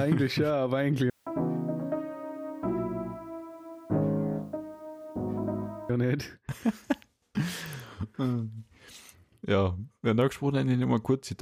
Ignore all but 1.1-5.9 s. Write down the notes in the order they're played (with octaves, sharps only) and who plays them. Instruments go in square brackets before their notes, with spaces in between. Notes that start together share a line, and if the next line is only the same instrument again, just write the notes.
[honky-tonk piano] E4
[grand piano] C#3 E3 B3 F#4 B4 [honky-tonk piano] D#4
[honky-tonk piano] D#4
C#4
D#4
[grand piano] B1 A#2 F#3 [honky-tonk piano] E4
[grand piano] G#1 G#2 D#3 G#3 C#4
[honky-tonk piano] D#4
[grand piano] G#1 G#2 F#3 B3 F#4 [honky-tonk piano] D#4
[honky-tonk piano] E4
D#4